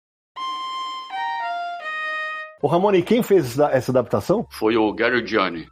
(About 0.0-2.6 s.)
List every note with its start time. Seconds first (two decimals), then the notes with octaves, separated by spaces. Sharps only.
0.38 C6
1.12 G5 A#5
1.41 F5
1.81 D#5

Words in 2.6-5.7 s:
O Ramone, quem fez essa adaptação? Foi o Gary Gianni.